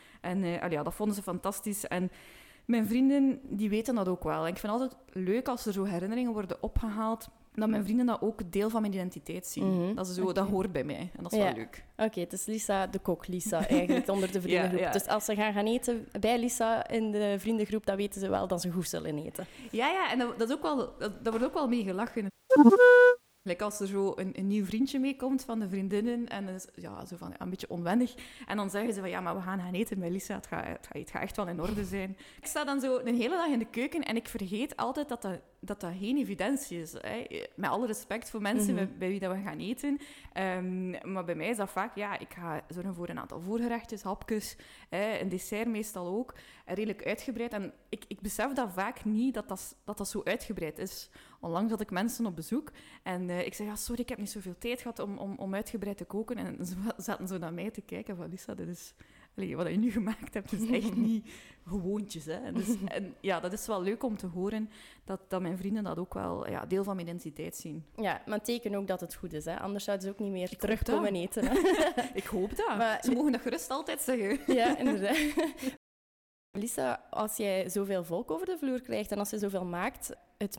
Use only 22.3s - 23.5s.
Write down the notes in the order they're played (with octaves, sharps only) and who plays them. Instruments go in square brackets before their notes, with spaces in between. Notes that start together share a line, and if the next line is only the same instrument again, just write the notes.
[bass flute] C5
D4
A#3
G4
B4